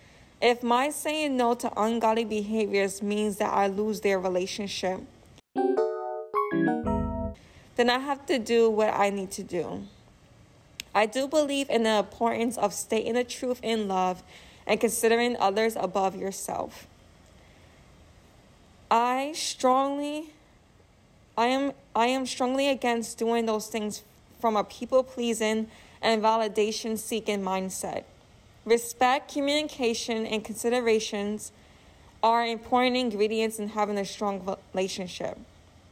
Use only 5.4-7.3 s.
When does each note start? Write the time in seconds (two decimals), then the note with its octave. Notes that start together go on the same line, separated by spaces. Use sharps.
5.56 C4 C#4 F#4 G4 G5
5.77 F#4 A4 D#5 F#5
6.34 G#4 C6 C#6
6.51 E3 G3 C#4 E4 G#6
6.66 A#3 D#4 A#4 F#5
6.84 G1 D#2 G#3 B3 E5 A#5